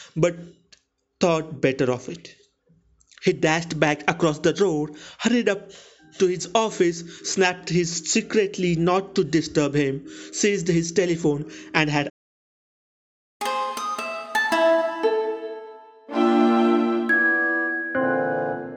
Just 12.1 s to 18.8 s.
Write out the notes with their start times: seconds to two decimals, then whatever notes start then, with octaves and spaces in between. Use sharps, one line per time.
13.41 G#4 C5
13.77 D#6
13.98 E5
14.35 A5
14.52 E4 E5
15.03 A4
16.11 A#3 D4 F4 E5 G5
17.09 B3 E4 D5 G#6
17.95 A#2 D3 E3 C4 F#6